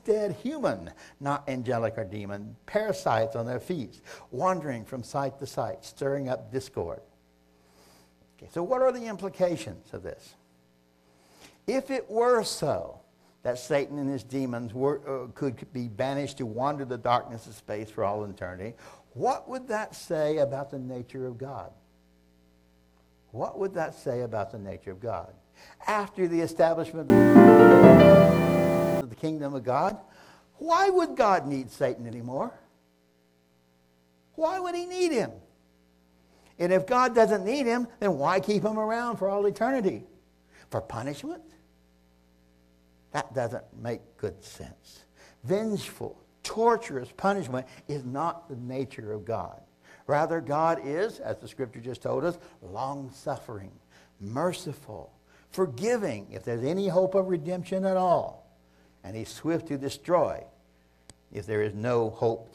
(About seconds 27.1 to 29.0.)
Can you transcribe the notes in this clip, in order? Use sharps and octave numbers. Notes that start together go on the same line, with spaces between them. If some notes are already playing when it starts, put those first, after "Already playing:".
Already playing: A#2 G3 D4
A#2 G3 D4 F4
A4
A#4
C5
F2 E3 G3 E5
D5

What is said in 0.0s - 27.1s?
dead human, not angelic or demon, parasites on their feet, wandering from site to site, stirring up discord. Okay, so what are the implications of this? If it were so, that Satan and his demons were, uh, could be banished to wander the darkness of space for all eternity, what would that say about the nature of God? What would that say about the nature of God? After the establishment